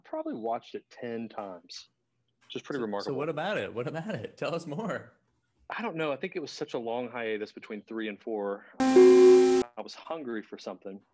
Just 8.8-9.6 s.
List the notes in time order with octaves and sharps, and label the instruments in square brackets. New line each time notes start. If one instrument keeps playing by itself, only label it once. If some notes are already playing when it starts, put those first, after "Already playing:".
Already playing: [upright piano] C4
[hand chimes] F#4